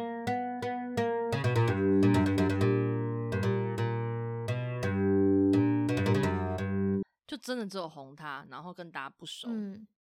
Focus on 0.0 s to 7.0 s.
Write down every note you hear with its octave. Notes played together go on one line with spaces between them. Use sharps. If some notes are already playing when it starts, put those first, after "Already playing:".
Already playing: A#3
B3
B3
A#3
C#3
B2
A#2
G2
A#2
F#2
G2
F#2
G2
A#2
G2
A#2
A#2
B2
G2
A#2
B2
G2
A#2
C#3
F#2
G2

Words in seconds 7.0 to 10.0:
就真的只有红他，然后跟大家不熟。嗯，